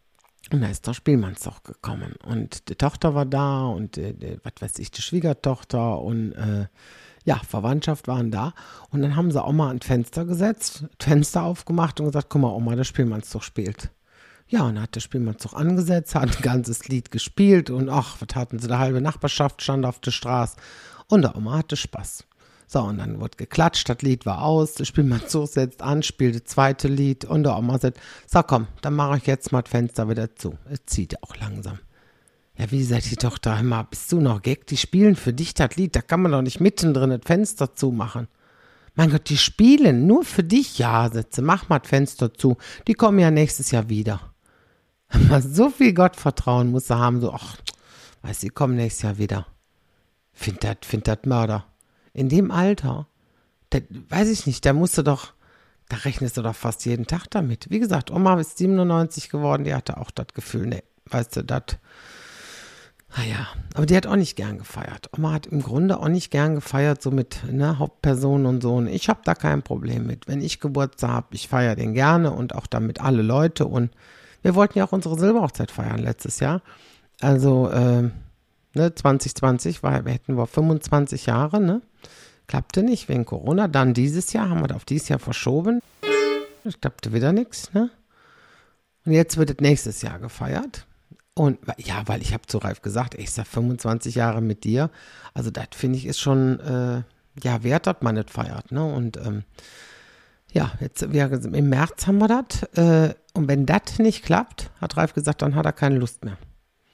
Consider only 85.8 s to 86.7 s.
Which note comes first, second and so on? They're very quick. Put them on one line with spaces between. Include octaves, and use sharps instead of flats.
G#4 D4 A4